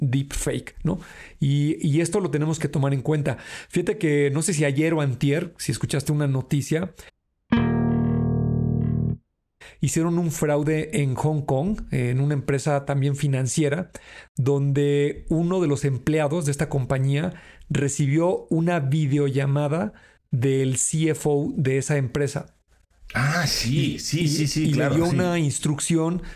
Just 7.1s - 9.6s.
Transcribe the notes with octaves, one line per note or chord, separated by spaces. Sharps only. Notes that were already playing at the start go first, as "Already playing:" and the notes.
D#1 A#3